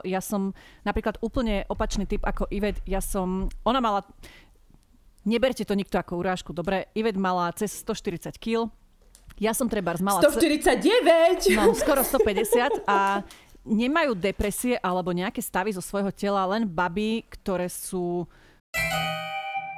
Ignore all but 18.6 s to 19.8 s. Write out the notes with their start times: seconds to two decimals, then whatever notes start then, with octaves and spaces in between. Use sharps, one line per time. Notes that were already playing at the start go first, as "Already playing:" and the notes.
18.74 E5 G5 C6
18.91 D#5 F#5 G5